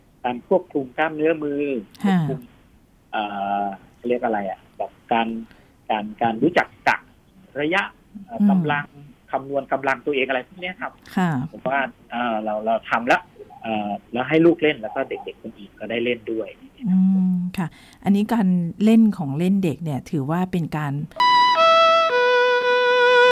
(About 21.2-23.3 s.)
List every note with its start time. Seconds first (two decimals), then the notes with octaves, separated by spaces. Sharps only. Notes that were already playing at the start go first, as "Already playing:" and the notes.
Already playing: B5
21.58 E5
22.12 B4
22.65 B4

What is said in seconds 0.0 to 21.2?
การควบคุมกล้ามเนื้อมือควบคุมเรียกอะไรอะแบบการการการรู้จักกักระยะกำลังคำนวณกำลังตัวเองอะไรพวกนี้ครับผมว่าเราเราทำแล้วแล้วให้ลูกเล่นแล้วก็เด็กๆคนอื่นก็ได้เล่นด้วยอืมค่ะอันนี้การเล่นของเล่นเด็กเนี่ย ถือว่าเป็นการ